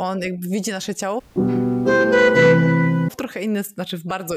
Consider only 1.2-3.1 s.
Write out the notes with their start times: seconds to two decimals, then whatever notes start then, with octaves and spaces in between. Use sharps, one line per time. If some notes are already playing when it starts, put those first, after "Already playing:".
1.36 B2 G3 B3
1.85 A3 E4 G4 C5
2.11 B4
2.34 C3 E3 B4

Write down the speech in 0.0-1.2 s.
on jakby widzi nasze ciało